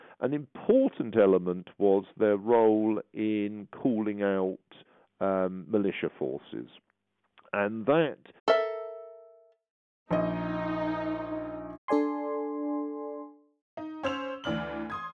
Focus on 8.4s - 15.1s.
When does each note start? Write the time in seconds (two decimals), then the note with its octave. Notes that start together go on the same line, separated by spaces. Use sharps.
8.48 A4 A#4 E5
10.11 A#1 D#4 D#5
11.88 D4 A4 D5 G#5 C6
13.77 D#4
14.03 C#4 C5 E6 F7
14.44 D2 E3 D5 F6 F#7
14.90 C6 D#6 G#6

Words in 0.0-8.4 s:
an important element was their role in calling out um, militia forces. And that